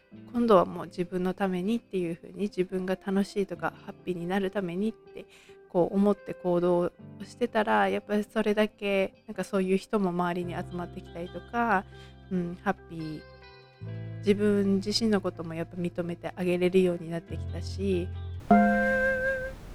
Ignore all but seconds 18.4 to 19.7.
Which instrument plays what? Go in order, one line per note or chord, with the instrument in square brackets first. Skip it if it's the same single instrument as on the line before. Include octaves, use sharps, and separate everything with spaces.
[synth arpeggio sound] G#3 [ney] C5 [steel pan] F5